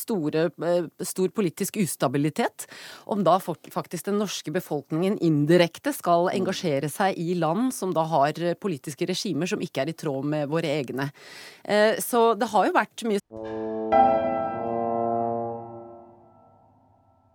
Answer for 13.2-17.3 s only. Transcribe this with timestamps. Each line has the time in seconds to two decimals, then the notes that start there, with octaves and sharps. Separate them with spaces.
13.32 A2
13.92 E5 G5
14.51 A#2